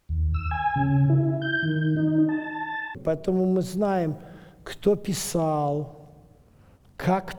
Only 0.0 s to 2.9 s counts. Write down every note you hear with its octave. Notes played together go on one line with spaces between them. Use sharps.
D#2
E6
G#5
C#3
E4
G6
D#3
D#4
A5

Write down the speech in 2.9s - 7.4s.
поэтому мы знаем, кто писал, как